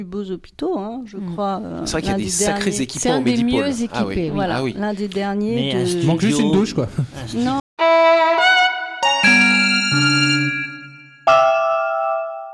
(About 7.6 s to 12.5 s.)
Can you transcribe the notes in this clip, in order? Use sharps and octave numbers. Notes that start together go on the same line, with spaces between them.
E4
F#5
C#5 G#5 A#5
G3 B3 F6 G#6 D7 E7
C#3 D4
E5 G5 D6 E6 F6 E7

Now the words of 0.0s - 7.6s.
beaux hôpitaux, hein, je Mm. crois. euh, C'est vrai qu'il y a des des sacrés derniers. C'est équipements un au des mieux Ah oui. équipés, oui. Voilà, Ah oui. l'un des Mais derniers. un de- Il manque juste Studio. une douche, quoi. un Non,